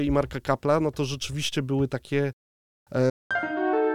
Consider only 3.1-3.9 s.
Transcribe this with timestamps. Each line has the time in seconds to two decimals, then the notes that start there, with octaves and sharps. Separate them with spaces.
3.31 F5 G6
3.43 D#4
3.57 F#4
3.73 A4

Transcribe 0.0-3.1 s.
i Marka Kapla, no to rzeczywiście były takie E,